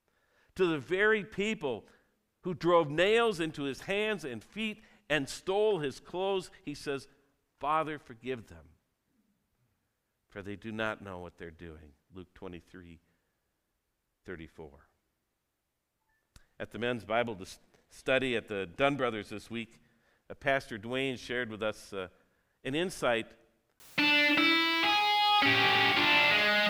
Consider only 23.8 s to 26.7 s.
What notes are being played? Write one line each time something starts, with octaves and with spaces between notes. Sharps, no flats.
D4
E4
G#4
C#4 G4
D4 F4
G#3